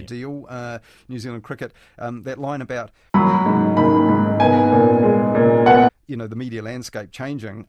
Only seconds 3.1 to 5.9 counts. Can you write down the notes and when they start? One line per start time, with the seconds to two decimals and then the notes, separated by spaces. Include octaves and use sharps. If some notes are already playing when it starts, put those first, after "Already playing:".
3.14 F#3 B5
3.46 G#2
3.77 D#3 B5
4.09 G#2
4.40 B3 G#5
4.72 A#2
5.03 G#3
5.35 A#2
5.66 B3 F#5